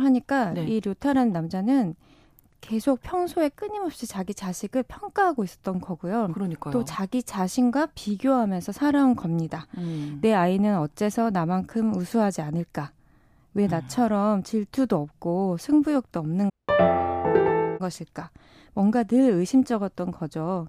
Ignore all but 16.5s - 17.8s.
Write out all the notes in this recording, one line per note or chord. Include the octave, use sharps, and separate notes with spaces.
D5
F2 E5
E3 A4
G4
A4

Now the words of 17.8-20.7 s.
것일까? 뭔가 늘 의심쩍었던 거죠.